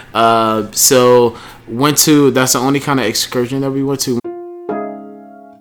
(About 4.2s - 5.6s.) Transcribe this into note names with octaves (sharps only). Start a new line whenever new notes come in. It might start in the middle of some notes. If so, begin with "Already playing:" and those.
F4
G#3 C#4 D#4 G#4 E5 F5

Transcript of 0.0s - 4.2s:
Uh, so went to that's the only kind of excursion that we went to.